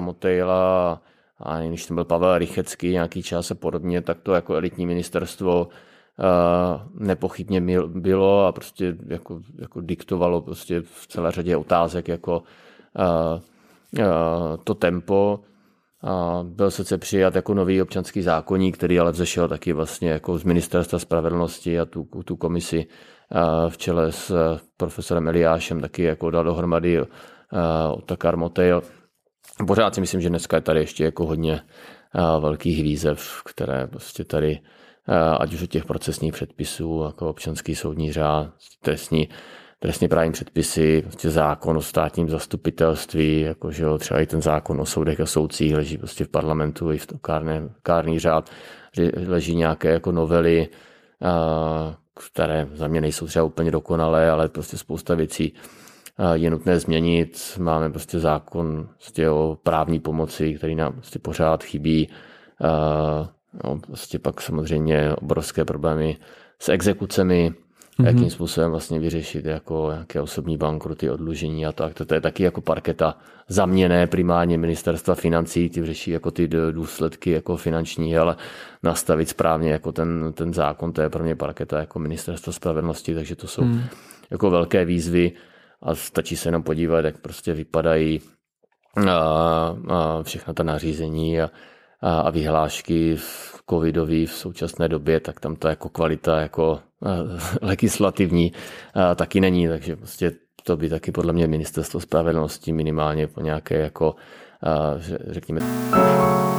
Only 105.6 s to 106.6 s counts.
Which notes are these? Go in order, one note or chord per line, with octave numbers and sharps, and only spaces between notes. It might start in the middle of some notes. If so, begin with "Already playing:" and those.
Already playing: B2 A3
C#3 F#3 A3 E6
C#6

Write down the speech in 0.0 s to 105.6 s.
Motejla a když tam byl Pavel Rychecký nějaký čas a podobně, tak to jako elitní ministerstvo nepochybně bylo a prostě jako, jako diktovalo prostě v celé řadě otázek jako to tempo. A byl sice přijat jako nový občanský zákonník, který ale vzešel taky vlastně jako z ministerstva spravedlnosti a tu, tu komisi v čele s profesorem Eliášem taky jako dal dohromady Otakar Motejl. Pořád si myslím, že dneska je tady ještě jako hodně velkých výzev, které prostě tady ať už od těch procesních předpisů, jako občanský soudní řád, trestní, trestně právní předpisy, prostě zákon o státním zastupitelství, jakože třeba i ten zákon o soudech a soudcích leží prostě v parlamentu i v tom kárné, kárný řád, leží nějaké jako novely, které za mě nejsou třeba úplně dokonalé, ale prostě spousta věcí je nutné změnit. Máme prostě zákon prostě o právní pomoci, který nám prostě pořád chybí. No, prostě pak samozřejmě obrovské problémy s exekucemi, mm-hmm. jakým způsobem vlastně vyřešit jako nějaké osobní bankroty, odlužení a tak. To, to je taky jako parketa zaměné primárně ministerstva financí, ty řeší jako ty důsledky jako finanční, ale nastavit správně jako ten, ten zákon, to je pro mě parketa jako ministerstva spravedlnosti, takže to jsou mm. jako velké výzvy a stačí se jenom podívat, jak prostě vypadají a, a všechna ta nařízení a, a, vyhlášky v covidový v současné době, tak tam ta jako kvalita jako legislativní taky není, takže prostě to by taky podle mě ministerstvo spravedlnosti minimálně po nějaké jako řekněme